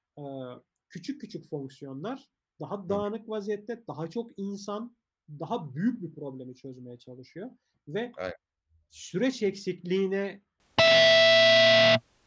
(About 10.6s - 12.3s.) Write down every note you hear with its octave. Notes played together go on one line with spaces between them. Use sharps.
A#2 E5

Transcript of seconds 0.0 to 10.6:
e, küçük küçük fonksiyonlar daha dağınık vaziyette daha çok insan daha büyük bir problemi çözmeye çalışıyor ve evet. süreç eksikliğine